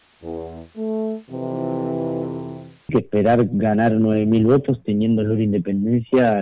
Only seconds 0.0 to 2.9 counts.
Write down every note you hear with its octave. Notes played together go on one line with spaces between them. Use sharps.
E2
A3
F2 C3 E3